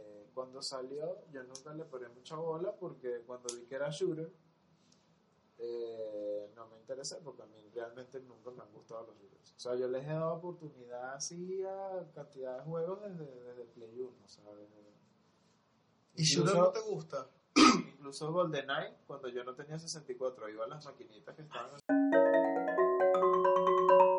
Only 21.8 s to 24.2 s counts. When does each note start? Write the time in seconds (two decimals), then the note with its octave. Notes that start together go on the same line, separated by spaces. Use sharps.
21.89 C#4 D#5
22.12 E4 A#4 C#5 E5
22.25 D#5
22.34 E4 E5
22.44 F#5
22.56 B4 F#5
22.68 D#5
22.78 F#4 E5
23.00 C#5 F#5
23.14 D#6
23.22 F#4 C#6
23.33 C#6
23.45 C#5 B5
23.56 C#6
23.67 F#4 C#6
23.78 C#6
23.89 C#5 B5
24.00 A#5